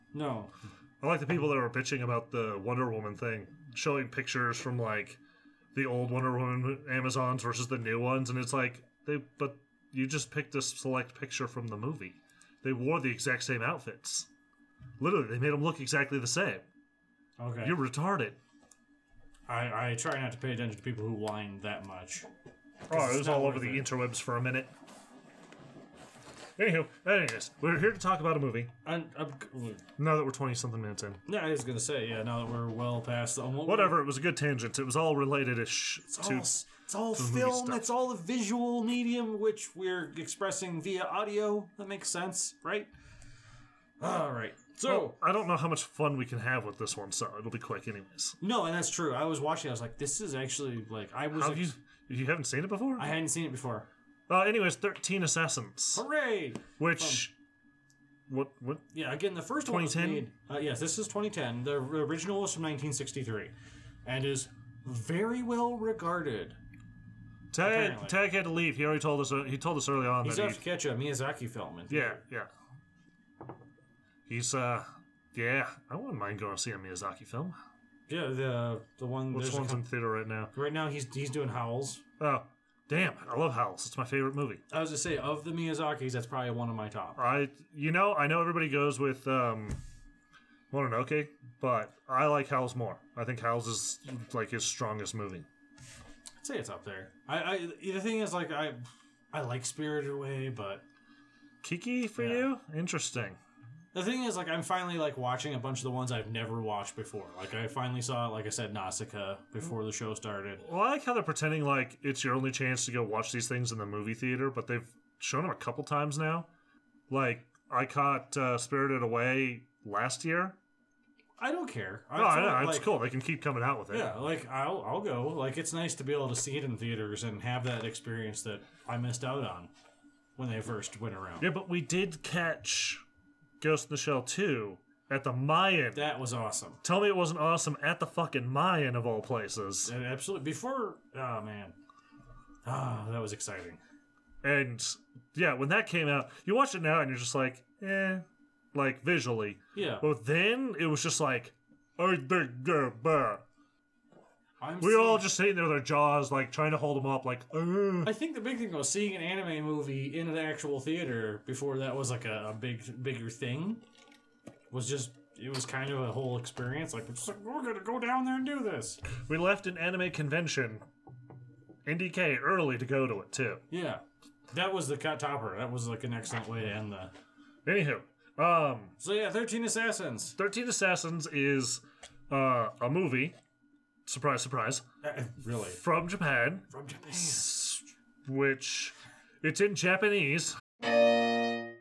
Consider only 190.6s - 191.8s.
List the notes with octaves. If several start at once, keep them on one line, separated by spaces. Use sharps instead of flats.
A#2 A#3 C#4 D4 D5 D#5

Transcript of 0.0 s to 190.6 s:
no. I like the people that were bitching about the Wonder Woman thing, showing pictures from like the old Wonder Woman Amazons versus the new ones, and it's like they but you just picked a select picture from the movie. They wore the exact same outfits. Literally, they made them look exactly the same. Okay. You're retarded. I, I try not to pay attention to people who whine that much. Oh, it was all over the it. interwebs for a minute. Anywho, anyways, we're here to talk about a movie. And, uh, I'm, Now that we're twenty something minutes in, yeah, I was gonna say, yeah. Now that we're well past the um, whatever. It was a good tangent. It was all related-ish It's to all, it's all film. It's all a visual medium, which we're expressing via audio. That makes sense, right? All right. So I don't know how much fun we can have with this one, so it'll be quick, anyways. no, and that's true. I was watching. I was like, this is actually like I was. How ex- you you haven't seen it before? I hadn't seen it before. Uh, anyways, thirteen assassins, Hooray! which what what Yeah. Again, the first one was 2010? made. Uh, yes, this is 2010. The original was from 1963, and is very well regarded. Tag Apparently. Tag had to leave. He already told us. Uh, he told us early on He's that have he, to catch a Miyazaki film. In yeah yeah. He's uh yeah. I wouldn't mind going to see a Miyazaki film. Yeah, the the one. Which there's a one's in theater right now? right now he's he's doing Howls. Oh, damn! I love Howls. It's my favorite movie. I was to say of the Miyazakis, that's probably one of my top. I you know I know everybody goes with um Mononoke, but I like Howls more. I think Howls is like his strongest movie. I'd say it's up there. I, I the thing is like I I like Spirited Away, but Kiki for Yeah. you? Interesting. The thing is like I'm finally like watching a bunch of the ones I've never watched before. Like I finally saw like I said Nausicaa before the show started. Well, I like how they're pretending like it's your only chance to go watch these things in the movie theater, but they've shown them a couple times now. Like I caught uh, Spirited Away last year I don't care. I No, I know, like- it's cool. They can keep coming out with it. Yeah, like I'll I'll go. Like it's nice to be able to see it in theaters and have that experience that I missed out on when they first went around. Yeah, but we did catch Ghost in the Shell 2 at the Mayan. That was awesome. Tell me it wasn't awesome at the fucking Mayan of all places. And absolutely. Before, oh man, ah, that was exciting. And yeah, when that came out, you watch it now and you're just like, eh, like visually. Yeah, But then it was just like, "Oh, the- the- bah." I'm. we were all just sitting there with our jaws like trying to hold them up, like, uh. I think the big thing was seeing an anime movie in an actual theater before that was like a, a big, bigger thing. Was just it was kind of a whole experience. Like, it's like we're gonna go down there and do this. we left an anime convention, NDK, early to go to it too. Yeah, that was the cut topper. That was like an excellent way to end the. Anywho, um, So yeah, Thirteen Assassins. 13 Assassins is uh, a movie, surprise, surprise, Uh, really from Japan, from Japan. which it's in Japanese.